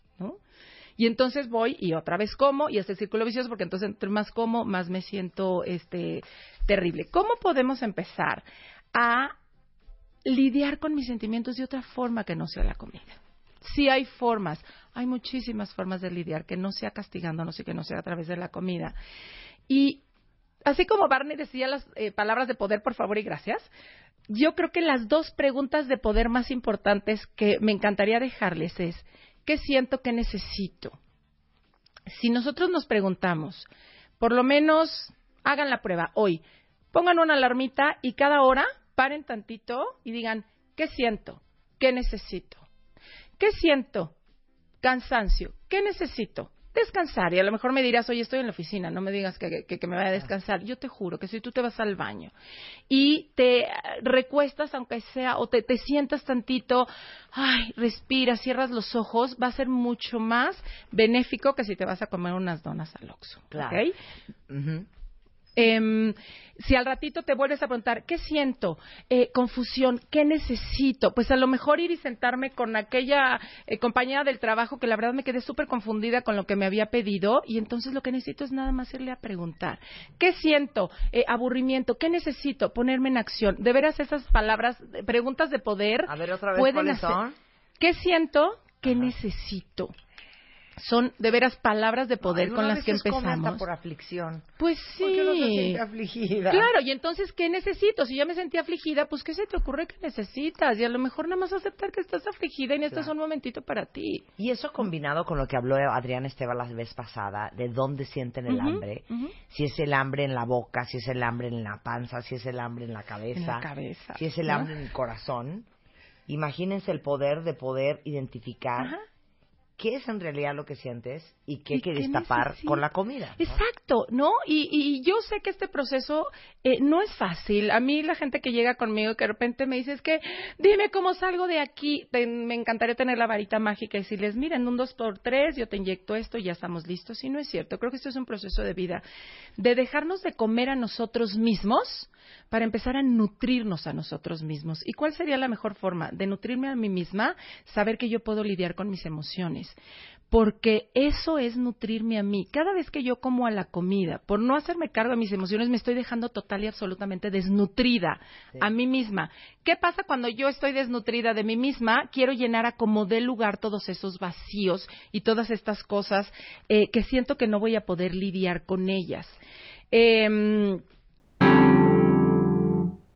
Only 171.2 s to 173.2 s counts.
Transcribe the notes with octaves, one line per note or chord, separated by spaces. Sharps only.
F2 D3 G3 C4 C#4